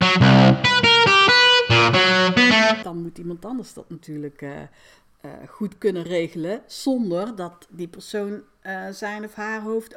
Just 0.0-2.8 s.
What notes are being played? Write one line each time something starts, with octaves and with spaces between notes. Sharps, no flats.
F#3
C2
B4
A#4
G4
B4
A#2
F#3
B3
A3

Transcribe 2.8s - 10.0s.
dan moet iemand anders dat natuurlijk uh, goed kunnen regelen. Zonder dat die persoon zijn of haar hoofd